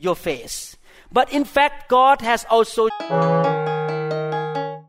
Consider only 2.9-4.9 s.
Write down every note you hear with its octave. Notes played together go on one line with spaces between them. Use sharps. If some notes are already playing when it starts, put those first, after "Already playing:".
Already playing: G#4
E4
C#3 E3
B4
D#3 C#4
G#4
E4
D#5
G#4
C#4